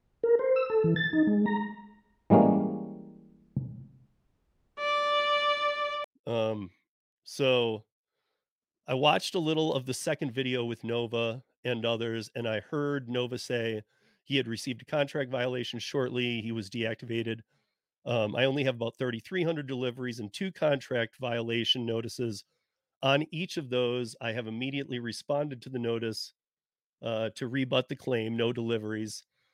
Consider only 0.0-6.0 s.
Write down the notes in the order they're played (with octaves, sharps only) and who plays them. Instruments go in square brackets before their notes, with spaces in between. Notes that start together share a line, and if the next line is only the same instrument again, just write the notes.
[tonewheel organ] A#4
C5
E6
A4
E3
A6
D#4
G#3
A#5
[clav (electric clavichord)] E3 G3 G#3 A#3 C#4
[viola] D5